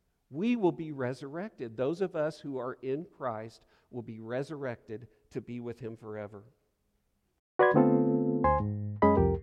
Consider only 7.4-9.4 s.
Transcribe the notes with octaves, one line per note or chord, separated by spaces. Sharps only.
F#4 B4 D5 B5 C6 G#6
D3 A3 B3 C4 F4 A4
D2 C5 G#5 C6
G#2
F#2 G#3 C#4 G#4 D#5 B5
C2 F2 G4 A#4